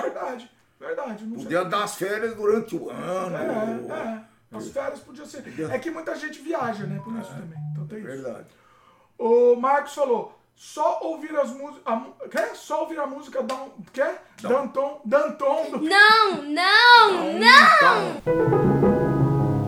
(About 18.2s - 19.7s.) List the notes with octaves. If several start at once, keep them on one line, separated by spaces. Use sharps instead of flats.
E3 B4
A4
C#3
G#4 B4
C#2
C#2 G#4 B4
E3
C#3
G#2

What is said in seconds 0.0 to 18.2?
Verdade. Verdade. Não sei. Podia dar as férias durante o ano. É, é. As férias podiam ser. É que muita gente viaja, né? Por isso também. Então tem isso. Verdade. O Marcos falou: só ouvir as músicas. Quer? Só ouvir a música da. Quer? Danton. Danton. Do... Não, não, não!